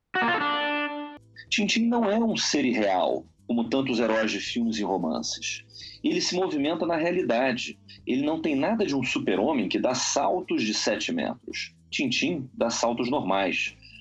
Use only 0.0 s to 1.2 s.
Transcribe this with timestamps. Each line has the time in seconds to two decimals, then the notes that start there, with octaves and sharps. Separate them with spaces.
0.15 F#4
0.22 A#3
0.28 F4
0.34 A4
0.41 D4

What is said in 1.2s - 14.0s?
Tintim não é um ser irreal, como tantos heróis de filmes e romances. Ele se movimenta na realidade. Ele não tem nada de um super-homem que dá saltos de 7 metros. Tintim dá saltos normais